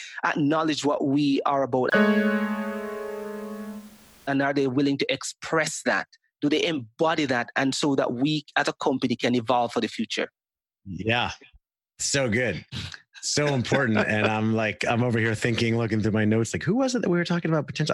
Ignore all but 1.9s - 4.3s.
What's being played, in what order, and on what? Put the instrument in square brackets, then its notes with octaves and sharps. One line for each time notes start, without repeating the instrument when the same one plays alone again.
[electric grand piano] G#3 A3 C#5 D#5 F#6 G#6